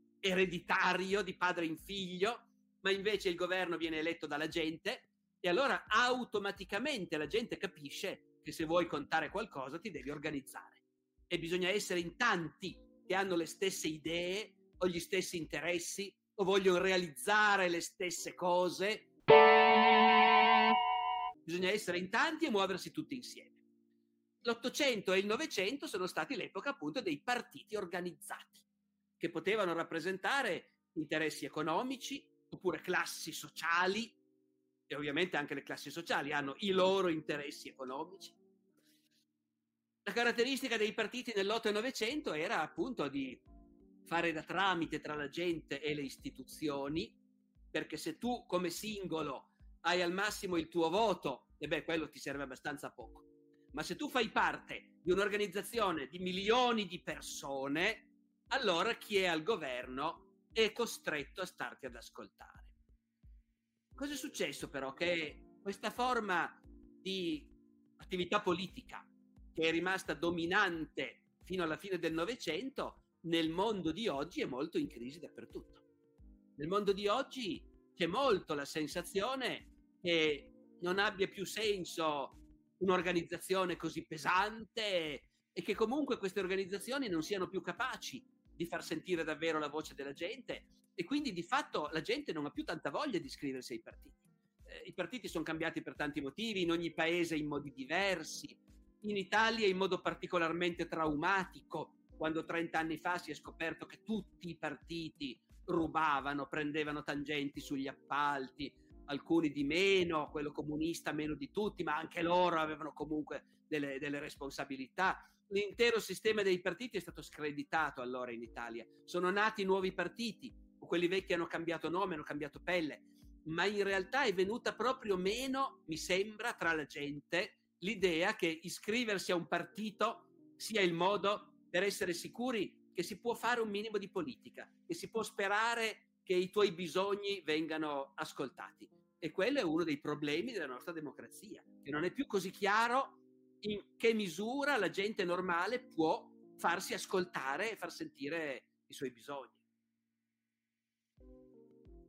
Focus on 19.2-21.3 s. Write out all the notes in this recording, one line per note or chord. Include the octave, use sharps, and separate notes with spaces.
A3 A4 D5 F#5 A#5 B5